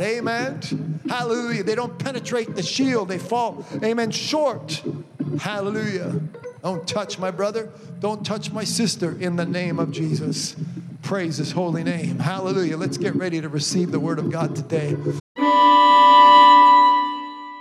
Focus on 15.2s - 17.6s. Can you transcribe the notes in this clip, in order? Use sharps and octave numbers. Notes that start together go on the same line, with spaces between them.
D4 B5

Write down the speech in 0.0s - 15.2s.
Amen. Hallelujah. They don't penetrate the shield, they fall, amen, short. Hallelujah. Don't touch my brother. Don't touch my sister in the name of Jesus. Praise his holy name. Hallelujah. Let's get ready to receive the word of God today.